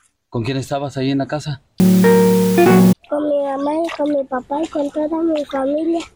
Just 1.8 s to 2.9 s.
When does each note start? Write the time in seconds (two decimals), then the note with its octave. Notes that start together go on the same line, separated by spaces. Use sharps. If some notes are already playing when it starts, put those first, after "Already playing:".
Already playing: A2 F#3
2.04 A#4
2.58 F4
2.66 A#2 F#3 F#4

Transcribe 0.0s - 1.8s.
¿Con quién estabas ahí en la casa?